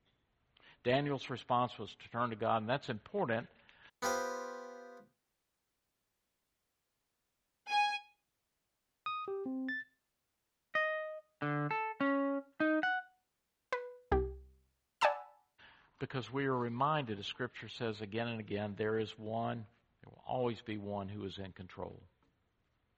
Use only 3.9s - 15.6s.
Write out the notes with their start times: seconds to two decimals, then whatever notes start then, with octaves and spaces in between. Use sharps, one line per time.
4.02 B3 F4 G4 C5
7.69 G#5
9.06 D#6
9.28 G4
9.46 C4
9.69 A6
10.75 D#5
11.42 D3
11.71 A4
12.01 C#4
12.60 D#4
12.83 F#5
13.73 B4
14.11 C2 G4
15.01 D5 F#5 G#5 A5 B5 E6